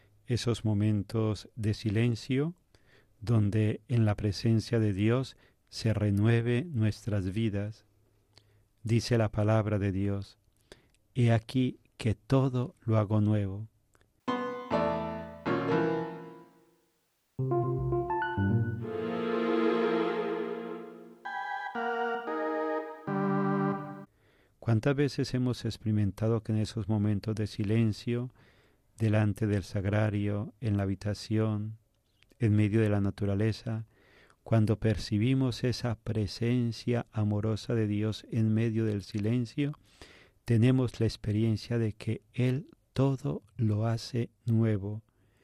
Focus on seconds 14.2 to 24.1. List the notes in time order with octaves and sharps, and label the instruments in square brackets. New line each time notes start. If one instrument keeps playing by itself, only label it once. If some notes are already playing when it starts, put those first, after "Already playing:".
[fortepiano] B3 C6
E2 A3 D5
G#1 A#2 C#4
E3 F3 A#3
[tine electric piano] C3
F4
C3
A#1
F4
A5
F#6
G2
A#2
[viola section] F3 A#3 E4 F4 G#4 A4
[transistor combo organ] G5 G#5 B5
A#3 F5 F#5
D#4 G#4 A#4
D3 G3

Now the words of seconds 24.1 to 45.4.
¿Cuántas veces hemos experimentado que en esos momentos de silencio delante del sagrario, en la habitación, en medio de la naturaleza, cuando percibimos esa presencia amorosa de Dios en medio del silencio, tenemos la experiencia de que Él todo lo hace nuevo.